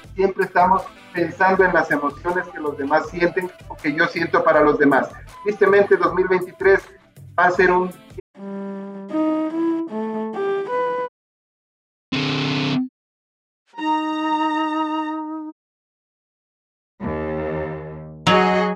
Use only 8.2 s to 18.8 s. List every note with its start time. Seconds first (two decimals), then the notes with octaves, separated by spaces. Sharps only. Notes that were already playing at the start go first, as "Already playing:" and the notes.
8.39 G3
9.11 D#4
9.54 E4
9.91 A3
10.35 G4
10.70 B4
12.13 D3 C4
13.79 D#4 A#5
17.02 D#2
18.27 F#3 F#4 G#4 D#5